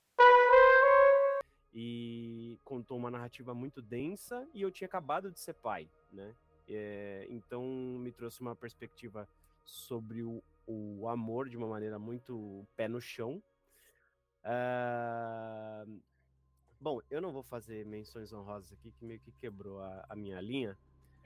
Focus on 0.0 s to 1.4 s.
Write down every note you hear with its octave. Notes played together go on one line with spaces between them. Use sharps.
B4
C5
C#5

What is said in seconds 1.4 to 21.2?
e contou uma narrativa muito densa e eu tinha acabado de ser pai, né? É, então me trouxe uma perspectiva sobre o, o, amor de uma maneira muito pé no chão. Uh, bom, eu não vou fazer menções honrosas aqui, que meio que quebrou a, a minha linha.